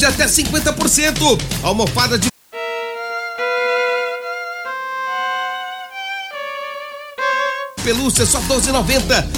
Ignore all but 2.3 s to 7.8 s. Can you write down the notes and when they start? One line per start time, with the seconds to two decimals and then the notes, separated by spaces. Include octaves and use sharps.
2.53 A#4 E5
2.96 F5
3.38 B4 F5
4.23 F5
4.65 C5
5.08 F#5
5.91 G5
6.33 C#5 D5
7.18 C5 C#5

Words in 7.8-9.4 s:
pelúcia só 12,90.